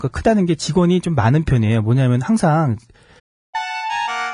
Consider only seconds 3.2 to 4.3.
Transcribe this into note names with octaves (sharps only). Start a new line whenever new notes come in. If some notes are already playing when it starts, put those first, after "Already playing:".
F#5 A5
G#5 A#5
A#3 F#5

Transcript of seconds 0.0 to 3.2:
그러니까 크다는 게 직원이 좀 많은 편이에요. 뭐냐면 항상